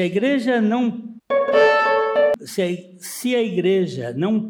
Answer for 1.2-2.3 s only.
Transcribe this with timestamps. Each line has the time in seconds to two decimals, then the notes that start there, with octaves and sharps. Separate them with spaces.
1.30 C#5
1.48 C#5
1.53 A4 D5
1.85 C#5
2.16 D5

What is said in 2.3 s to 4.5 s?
se a, se a igreja não